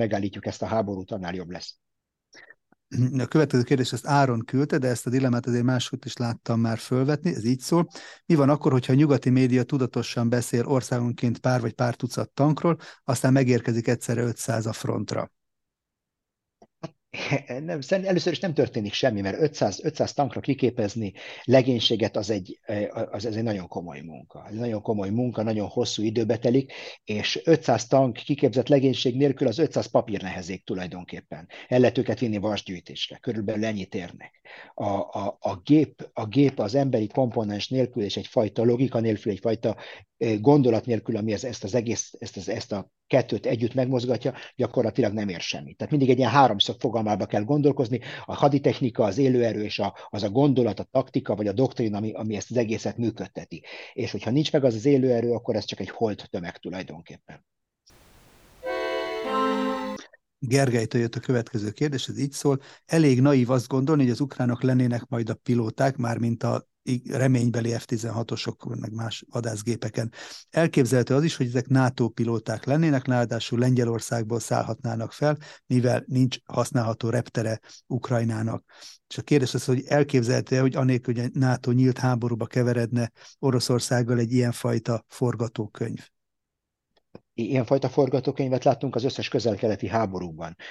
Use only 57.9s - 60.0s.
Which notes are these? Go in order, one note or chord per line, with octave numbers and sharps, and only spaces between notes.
E4 F#4 A4 C5 C7
G#3 C4 A4 A5 A#5 B6